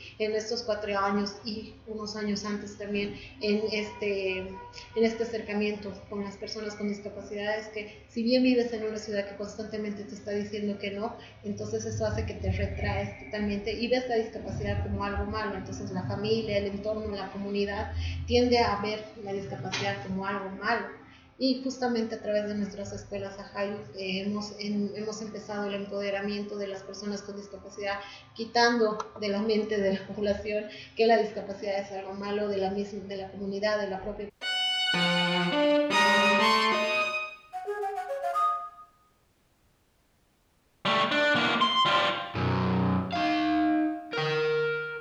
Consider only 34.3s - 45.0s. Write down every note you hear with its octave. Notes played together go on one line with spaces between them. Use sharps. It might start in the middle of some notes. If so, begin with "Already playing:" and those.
F#5
F3
D4
G3 G#3 A#5 D#6
A3 C6 C#6
F#4 D#5 D#6
F#5
G#4
G5
F#5
C#5
F5
D#6
G3 A3
D4
E2 A#3
C6
G3 F4
F#2 B2
D#4 F5
A#4 G5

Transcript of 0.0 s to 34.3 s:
en estos cuatro años y unos años antes también en este, en este acercamiento con las personas con discapacidades, que si bien vives en una ciudad que constantemente te está diciendo que no, entonces eso hace que te retraes totalmente y ves la discapacidad como algo malo, entonces la familia, el entorno, la comunidad tiende a ver la discapacidad como algo malo y justamente a través de nuestras escuelas AJAI eh, hemos, hemos empezado el empoderamiento de las personas con discapacidad, quitando de la mente de la población que la discapacidad es algo malo de la, misma, de la comunidad, de la propia